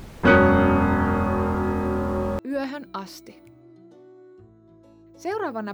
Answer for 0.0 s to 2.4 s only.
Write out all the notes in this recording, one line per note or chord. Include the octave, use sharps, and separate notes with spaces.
E1 F#2 C#4 D#6 F#6 C#7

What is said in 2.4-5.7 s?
yöhön asti. Seuraavana